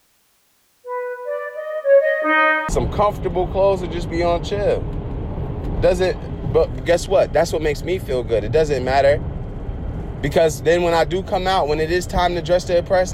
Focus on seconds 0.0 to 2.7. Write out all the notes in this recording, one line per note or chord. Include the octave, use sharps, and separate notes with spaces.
B4
D5
D#5
C#5
D#5
D#4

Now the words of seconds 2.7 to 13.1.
Some comfortable clothes to just be on chill. Doesn't, but guess what? That's what makes me feel good. It doesn't matter. Because then when I do come out, when it is time to dress to impress,